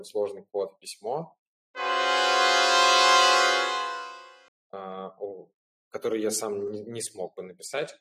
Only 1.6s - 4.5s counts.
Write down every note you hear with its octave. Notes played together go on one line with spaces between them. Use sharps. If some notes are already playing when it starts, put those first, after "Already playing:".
C#4 F4 F#4 G#4 B4 C5